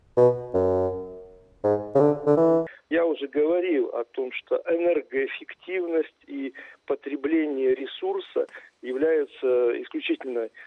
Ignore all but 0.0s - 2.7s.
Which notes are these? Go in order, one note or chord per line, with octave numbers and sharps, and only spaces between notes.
B2
F#2
G#2
C#3
D3
D3
E3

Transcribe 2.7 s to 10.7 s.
я уже говорил о том, что энергоэффективность и потребление ресурса являются исключительно